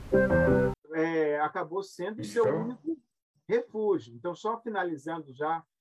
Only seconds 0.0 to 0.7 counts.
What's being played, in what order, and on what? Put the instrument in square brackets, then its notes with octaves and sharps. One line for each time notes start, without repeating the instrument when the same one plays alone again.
[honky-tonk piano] C3 G3 [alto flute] C5
[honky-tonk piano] E2 [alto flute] C5
[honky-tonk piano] C3 G3 [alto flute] B4